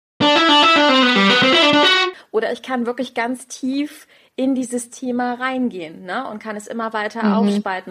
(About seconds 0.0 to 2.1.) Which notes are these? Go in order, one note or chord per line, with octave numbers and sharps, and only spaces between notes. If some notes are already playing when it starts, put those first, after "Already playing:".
D4
E4
D4
E4
D4
C4
B3
G3
B3
C4
E4
D4
D4
F#4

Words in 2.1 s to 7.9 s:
oder ich kann wirklich ganz tief in dieses Thema reingehen ne? und kann es immer weiter mhm. aufspalten.